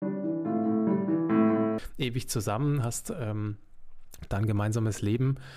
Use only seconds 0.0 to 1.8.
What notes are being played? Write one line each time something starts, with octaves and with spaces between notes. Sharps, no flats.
G3 D4
E3
A2 F4
A2
G3
E3
A2
A2